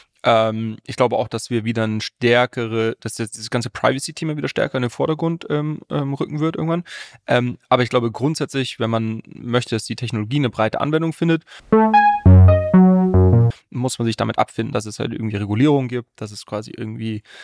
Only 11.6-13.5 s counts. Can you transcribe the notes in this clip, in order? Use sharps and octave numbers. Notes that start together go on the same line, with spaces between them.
A3
G#5
F#2
D#5
F#3
F#2
A#2